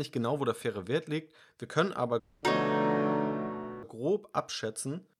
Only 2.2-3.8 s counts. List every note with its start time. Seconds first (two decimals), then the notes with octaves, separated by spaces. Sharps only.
2.45 B2 D3 F3 A3 D#4 C#5